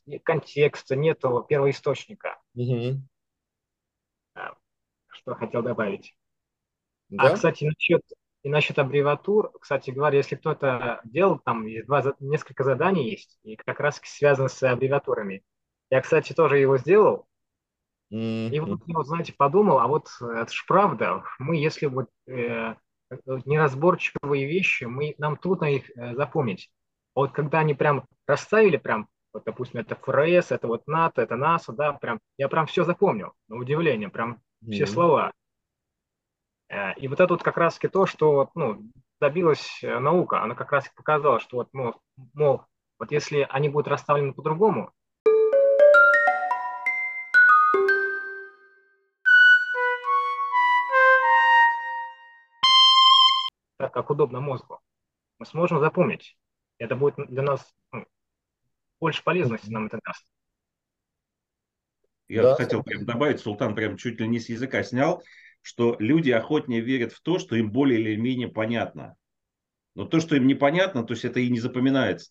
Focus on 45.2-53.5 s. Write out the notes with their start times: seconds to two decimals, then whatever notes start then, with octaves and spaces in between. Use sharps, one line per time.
45.26 A4
45.53 C#5
45.79 D5
45.94 F6
46.14 A#6
46.27 F#5
46.51 B5
46.86 C7
47.34 F#6
47.49 D#6
47.74 G4
47.88 G6
49.26 F#6
49.75 B4
50.06 C#6
50.53 B5
50.92 C5
51.24 A#5
52.64 C6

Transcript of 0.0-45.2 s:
контекста, нет этого первоисточника. Угу. Что хотел добавить. А, да? А, кстати, насчет, и насчет аббревиатур, кстати говоря, если кто-то делал, там два, несколько заданий есть, и как раз связано с аббревиатурами. Я, кстати, тоже его сделал. И вот, вот, знаете, подумал, а вот это же правда, мы если вот э, неразборчивые вещи, мы, нам трудно их э, запомнить. А вот когда они прям расставили, прям, вот, допустим, это ФРС, это вот НАТО, это НАСА, да, прям, я прям все запомнил, на удивление, прям mm-hmm. все слова. Э, и вот это вот как раз-таки то, что ну, добилась э, наука, она как раз показала, что вот, мол, мол, вот если они будут расставлены по-другому,